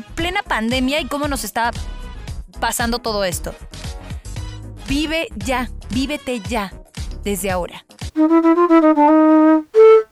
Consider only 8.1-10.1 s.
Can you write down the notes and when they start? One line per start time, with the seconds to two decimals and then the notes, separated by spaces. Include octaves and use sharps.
8.16 D#4
8.29 E4
8.43 E4
8.55 F4
8.69 E4
8.82 D#4
8.96 D4
9.08 D#4
9.75 A4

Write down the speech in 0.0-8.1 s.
plena pandemia y cómo nos está pasando todo esto. Vive ya, vívete ya, desde ahora.